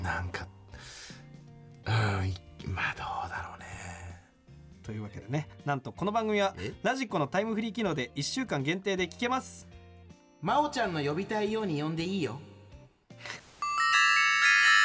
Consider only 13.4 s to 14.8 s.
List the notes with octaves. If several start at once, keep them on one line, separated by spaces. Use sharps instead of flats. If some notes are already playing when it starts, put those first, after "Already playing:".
D6
E6 A#6
D6 G#6 A6 B6 E7 F7
C#7
F6 G#6 A6 B6 C7 D#7
E6 A6 A#6 F#7